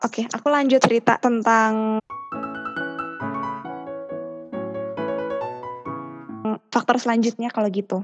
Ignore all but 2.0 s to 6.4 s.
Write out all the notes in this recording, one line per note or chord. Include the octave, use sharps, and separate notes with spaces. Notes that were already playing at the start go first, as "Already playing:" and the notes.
C#6
E3 A3 C#4 E6
E6
F#6
E6
E3 C#4 F#6
E6
C#3 A3 C#4 B5
C#6
B5
E3 C#4 F#5
C#5
E3 B3 C#5
A2 F#3 C#4 C#5
C#5
E3 A3 C#4 B4
C#5
B4
C#5
B2 B3 A5
B5
C#3 E3 B3 C#6
A2